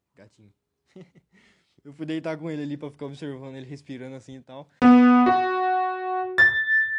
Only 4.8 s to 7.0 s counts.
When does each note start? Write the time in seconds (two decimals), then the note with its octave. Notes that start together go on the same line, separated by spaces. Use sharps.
4.82 B3
5.26 F#4
6.38 A6